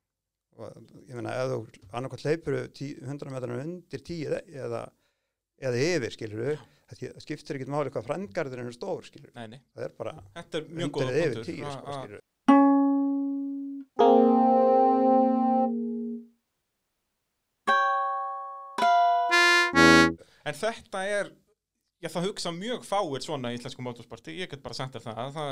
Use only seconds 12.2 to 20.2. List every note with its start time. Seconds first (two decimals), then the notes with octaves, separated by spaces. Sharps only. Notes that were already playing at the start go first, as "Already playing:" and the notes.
12.48 C#4
13.99 A#3 C4 G#4
17.67 C#5 G5
18.78 B4 F5
19.31 F4
19.75 E2 C#4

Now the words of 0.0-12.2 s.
og ég meina ef þú annarkvæmt hleypur 100 metrar undir 10 eða, eða yfir skilur það skiptir ekki máli hvað frangarður er stór skilur það er bara er undir eða yfir punktur 10 A- sko,